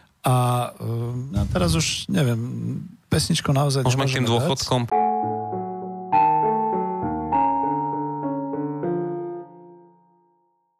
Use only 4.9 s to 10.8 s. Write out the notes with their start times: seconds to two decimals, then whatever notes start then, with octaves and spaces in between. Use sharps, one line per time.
4.91 A3 F#5 G#5
5.23 A2
5.52 F#3
5.82 F#3
6.12 D#3 G5 A5
6.43 A3
6.72 F#3
7.02 D#2
7.32 C#4 G#5 A#5
7.63 D3
7.93 D3
8.23 C#4
8.53 D3
8.83 F3